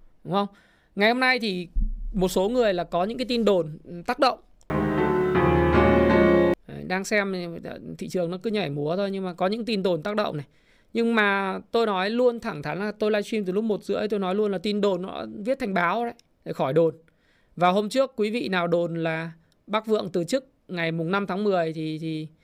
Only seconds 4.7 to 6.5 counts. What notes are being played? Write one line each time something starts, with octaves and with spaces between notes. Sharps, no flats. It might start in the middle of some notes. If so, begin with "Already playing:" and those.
Already playing: D2 C3 D#3 G#3
D3 F#3 A3
D#2 C#3 F3
A#2 F3 G#3 C#4 F#4
F3 G#3 C#4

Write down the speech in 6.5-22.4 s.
Đang xem thị trường nó cứ nhảy múa thôi, nhưng mà có những tin đồn tác động này. Nhưng mà tôi nói luôn thẳng thắn là tôi livestream từ lúc một rưỡi, tôi nói luôn là tin đồn nó viết thành báo đấy, để khỏi đồn. Và hôm trước quý vị nào đồn là Bắc Vượng từ chức ngày mùng 5 tháng 10 thì thì